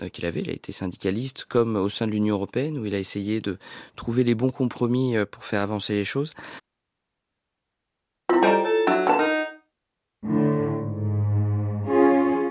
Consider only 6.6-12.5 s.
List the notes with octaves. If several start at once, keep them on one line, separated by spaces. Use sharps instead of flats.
C4 E4 F4
G3 G4 A4 C5 D#5 G#5 A#5
A4 C#5
F#3 D4 E4
D3 B3 F#5 A5
D#4 A#4
A2 D3
G#2
C#4 F4 G#4